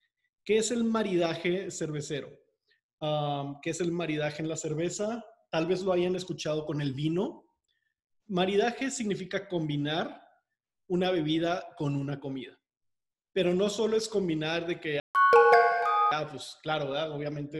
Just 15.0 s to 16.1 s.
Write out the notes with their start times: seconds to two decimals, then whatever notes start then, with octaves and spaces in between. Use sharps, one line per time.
15.15 C#6 F#6
15.33 A#4 G#5
15.52 A#4 F5 G6
15.82 G#5 D#6